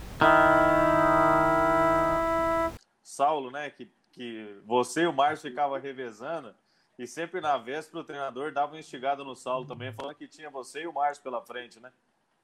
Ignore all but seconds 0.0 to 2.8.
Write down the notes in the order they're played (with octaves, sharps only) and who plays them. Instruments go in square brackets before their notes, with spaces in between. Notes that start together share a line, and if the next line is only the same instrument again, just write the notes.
[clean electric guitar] D#3 [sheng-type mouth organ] E4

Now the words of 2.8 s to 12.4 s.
Saulo, né? Que, que você e o Márcio ficavam revezando e sempre na véspera o treinador dava uma instigada no Saulo também, falando que tinha você e o Márcio pela frente, né?